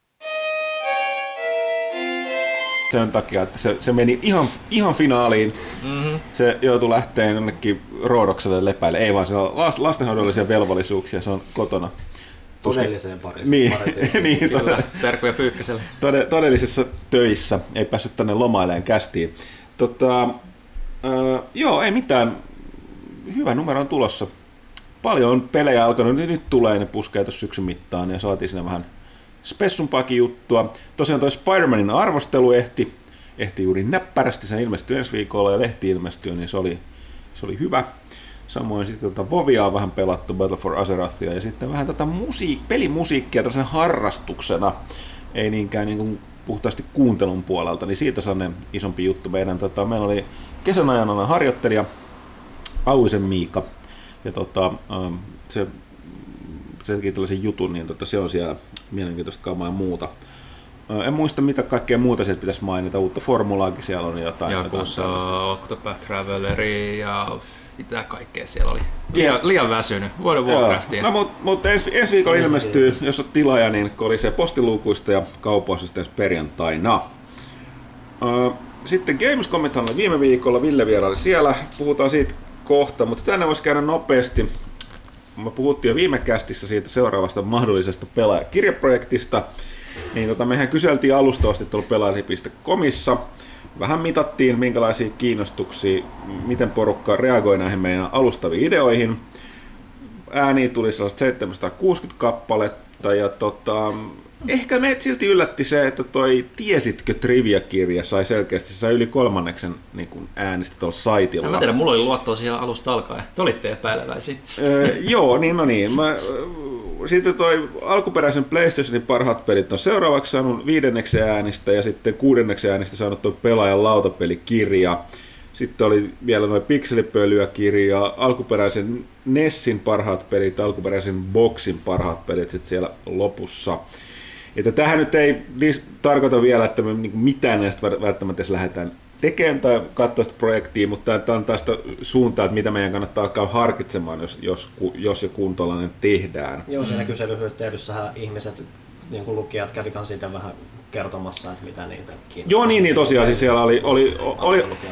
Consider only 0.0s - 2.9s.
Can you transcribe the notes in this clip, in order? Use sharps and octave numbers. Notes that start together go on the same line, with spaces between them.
D#5
C#5 G5
A#4 E5
C4 F4
C5 E5
C6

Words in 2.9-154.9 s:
sen takia, että se, se meni ihan, ihan finaaliin. Mm-hmm. Se joutui lähteen jonnekin Roodokselle lepäille. Ei vaan se on las, lastenhoidollisia velvollisuuksia, se on kotona. Todelliseen pariin. Niin, niin todella, terkkuja Pyykkäselle. tode, todellisissa töissä, ei päässyt tänne lomaileen kästiin. Tota, äh, joo, ei mitään. Hyvä numero on tulossa. Paljon on pelejä alkanut, nyt, nyt tulee ne puskee tuossa syksyn mittaan ja saatiin sinne vähän spessumpaakin juttua. Tosiaan toi Spider-Manin arvostelu ehti, ehti juuri näppärästi, se ilmestyi ensi viikolla ja lehti ilmestyi, niin se oli, se oli hyvä. Samoin sitten tota Vovia on vähän pelattu, Battle for Azerothia, ja sitten vähän tätä musiik- pelimusiikkia tällaisen harrastuksena, ei niinkään niin kuin puhtaasti kuuntelun puolelta, niin siitä sellainen isompi juttu. Meidän, tota, meillä oli kesän ajan harjoittelija Auisen Miika, ja tota, ähm, se, se teki tällaisen jutun, niin tota, se on siellä mielenkiintoista kamaa ja muuta. Äh, En muista mitä kaikkea muuta sieltä pitäisi mainita, uutta formulaakin siellä on jotain. Ja jotain Octopath Traveleri ja mitä kaikkea siellä oli. Liian, liian väsynyt. World of Warcraftia. No, mutta mut ensi, ensi viikolla ilmestyy, jos on tilaaja, niin kolisee postiluukuista ja kaupoissa sitten perjantaina. Sitten Gamescomit oli viime viikolla, Ville vieraili siellä, puhutaan siitä kohta, mutta tänne voisi käydä nopeasti. Me puhuttiin jo viime kästissä siitä seuraavasta mahdollisesta pelaajakirjaprojektista. Niin tota, mehän kyseltiin alusta asti tuolla pelaajalehti.comissa. Vähän mitattiin, minkälaisia kiinnostuksia, miten porukka reagoi näihin meidän alustaviin ideoihin. Ääniä tuli sellaiset 760 kappaletta ja tota, ehkä meitä silti yllätti se, että toi Tiesitkö Trivia-kirja sai selkeästi se sai yli kolmanneksen niin kuin äänistä tuolla saitilla. En mä tiedä, mulla oli luottoa siihen alusta alkaen. Te olitte epäileväisiä. Öö, joo, niin no niin. Mä, sitten toi alkuperäisen PlayStationin parhaat pelit on seuraavaksi saanut viidenneksi äänistä ja sitten kuudenneksi äänistä saanut tuo pelaajan lautapelikirja. Sitten oli vielä noin pikselipölyä-kirja, alkuperäisen Nessin parhaat pelit, alkuperäisen Boxin parhaat pelit sitten siellä lopussa. Että tähän nyt ei tarkoita vielä, että me niinku mitään näistä vä- välttämättä lähdetään tekemään tai katsoa sitä projektia, mutta tämä antaa sitä suuntaa, että mitä meidän kannattaa alkaa harkitsemaan, jos, jos, jos ja kun tuollainen tehdään. Joo, siinä kyselyhyötteydyssähän ihmiset, niin kuin lukijat, kävi siitä vähän kertomassa, että mitä niitä kiinnostaa. Joo, niin, niin tosiaan siis siellä oli, oli, oli,